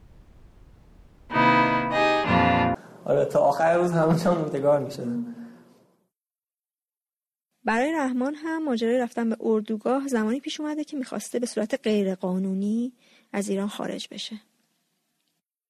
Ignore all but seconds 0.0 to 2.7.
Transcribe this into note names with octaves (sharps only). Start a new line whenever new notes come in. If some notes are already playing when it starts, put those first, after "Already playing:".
C3 D#3 A#3 D#4 E4 B4
D#4 G4 G#4 D#5
F2 A#2 E3 G3 D4 F4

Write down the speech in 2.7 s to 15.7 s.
آره تا آخر روز همونجا موندگار می‌شدن برای رحمان هم ماجرای رفتن به اردوگاه زمانی پیش اومده که می‌خواسته به صورت غیرقانونی از ایران خارج بشه.